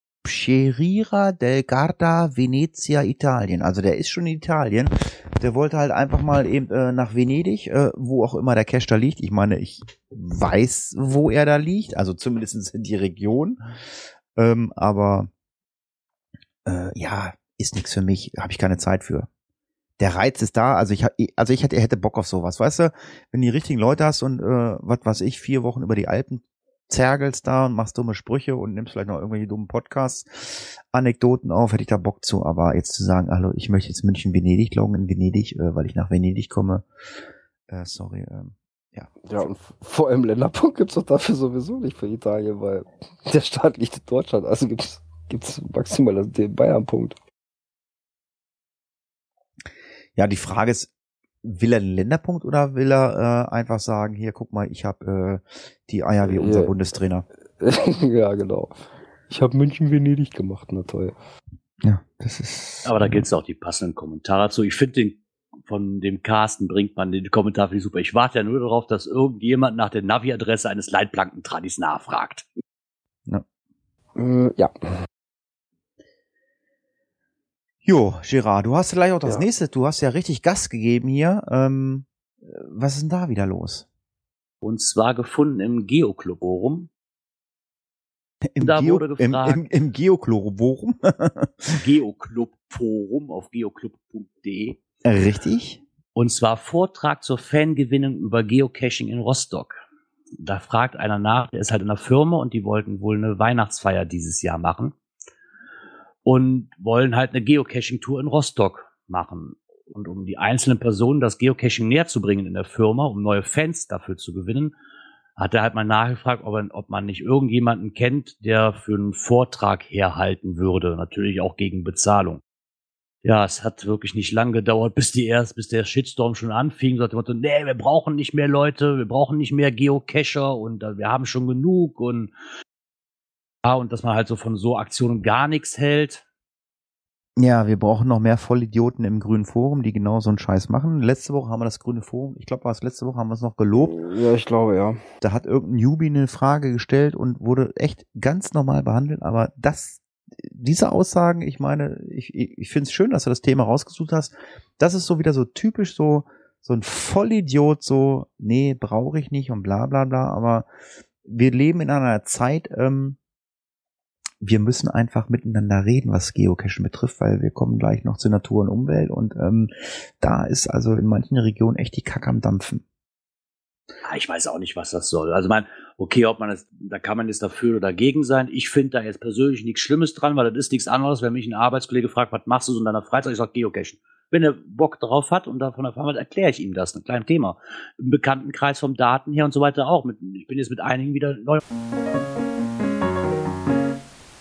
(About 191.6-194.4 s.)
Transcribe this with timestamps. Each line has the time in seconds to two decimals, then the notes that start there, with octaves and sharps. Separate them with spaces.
191.70 A#2
191.92 A#3 C#4
192.06 D#5
192.14 C#3 C#5
192.36 A#3 C#4
192.58 A#2
192.80 G#3 C#4
193.01 F#2 C#5
193.16 C#5
193.23 D#3 F#3
193.31 A#4
193.45 F#2
193.67 C#3 A#3 C#4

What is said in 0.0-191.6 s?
Pscherira del Garda, Venezia, Italien. Also der ist schon in Italien. Der wollte halt einfach mal eben äh, nach Venedig, äh, wo auch immer der Cache da liegt. Ich meine, ich weiß, wo er da liegt, also zumindest in die Region. Ähm, aber äh, ja, ist nichts für mich, habe ich keine Zeit für. Der Reiz ist da, also ich also ich hätte, hätte Bock auf sowas, weißt du, wenn die richtigen Leute hast und äh, was weiß ich, vier Wochen über die Alpen zergelst da und machst dumme Sprüche und nimmst vielleicht noch irgendwelche dummen Podcasts, Anekdoten auf, hätte ich da Bock zu, aber jetzt zu sagen, hallo, ich möchte jetzt München, Venedig loggen in Venedig, äh, weil ich nach Venedig komme, äh, sorry, ähm, Ja, und f- vor allem Länderpunkt gibt's doch dafür sowieso nicht für Italien, weil der Staat liegt in Deutschland, also gibt's gibt's maximal den Bayern-Punkt. Ja, die Frage ist, will er einen Länderpunkt oder will er äh, einfach sagen, hier, guck mal, ich habe äh, die Eier wie unser Ja. Bundestrainer. ja, genau. Ich habe München-Venedig gemacht, na toll. Ja, das ist. Aber da gibt's auch die passenden Kommentare dazu. Ich finde den von dem Carsten bringt man den Kommentar finde ich super. Ich warte ja nur darauf, dass irgendjemand nach der Navi-Adresse eines Leitplankentradis nachfragt. Äh, ja. Jo, Gerard, du hast gleich auch das Ja. nächste, du hast ja richtig Gas gegeben hier. Ähm, was ist denn da wieder los? Und zwar gefunden im Geoclub-Forum. Im, Da Geo, wurde im, gefragt- im, im Geochloroborum. Geoclub-Forum auf geoclub.de. richtig? Und zwar Vortrag zur Fangewinnung über Geocaching in Rostock. Da fragt einer nach, der ist halt in einer Firma und die wollten wohl eine Weihnachtsfeier dieses Jahr machen. Und wollen halt eine Geocaching-Tour in Rostock machen. Und um die einzelnen Personen das Geocaching näher zu bringen in der Firma, um neue Fans dafür zu gewinnen, hat er halt mal nachgefragt, ob, er, ob man nicht irgendjemanden kennt, der für einen Vortrag herhalten würde. Natürlich auch gegen Bezahlung. Ja, es hat wirklich nicht lang gedauert, bis die erst, bis der Shitstorm schon anfing. So, Motto, nee, wir brauchen nicht mehr Leute, wir brauchen nicht mehr Geocacher und wir haben schon genug und und dass man halt so von so Aktionen gar nichts hält. Ja, wir brauchen noch mehr Vollidioten im grünen Forum, die genau so einen Scheiß machen. Letzte Woche haben wir das grüne Forum, ich glaube, war es letzte Woche, haben wir es noch gelobt. Ja, ich glaube, ja. Da hat irgendein Newbie eine Frage gestellt und wurde echt ganz normal behandelt, aber das, diese Aussagen, ich meine, ich, ich, ich finde es schön, dass du das Thema rausgesucht hast. Das ist so wieder so typisch so, so ein Vollidiot, so, nee, brauche ich nicht und bla bla bla, aber wir leben in einer Zeit, ähm, wir müssen einfach miteinander reden, was Geocachen betrifft, weil wir kommen gleich noch zu Natur und Umwelt und ähm, da ist also in manchen Regionen echt die Kacke am Dampfen. Ah, Ich weiß auch nicht, was das soll. Also mein, okay, ob man das, da kann man jetzt dafür oder dagegen sein. Ich finde da jetzt persönlich nichts Schlimmes dran, weil das ist nichts anderes, wenn mich ein Arbeitskollege fragt, was machst du so in deiner Freizeit? Ich sag Geocachen. Wenn er Bock drauf hat und davon erfahren hat, erkläre ich ihm das, ein kleines Thema. Im Bekanntenkreis vom Daten her und so weiter auch. Mit, ich bin jetzt mit einigen wieder neu